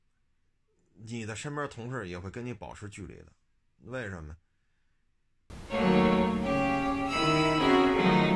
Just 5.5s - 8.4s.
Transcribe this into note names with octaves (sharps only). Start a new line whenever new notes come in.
D#2 F#3 A3 A#3 C#5
C#3 C#4 G4
D#3 E4 B5 E6
C4 C#4 F#4 G#4 A#4 E5
D#3 F3 F#3 A3 D#4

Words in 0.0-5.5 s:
你的身边同事也会跟你保持距离的。为什么？